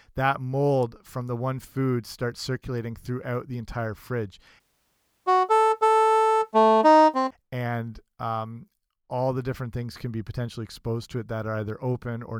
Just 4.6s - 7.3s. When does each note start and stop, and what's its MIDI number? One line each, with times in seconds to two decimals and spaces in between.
5.27 5.43 66
5.50 5.72 69
5.82 6.41 69
6.54 6.81 57
6.84 7.08 63
7.15 7.26 60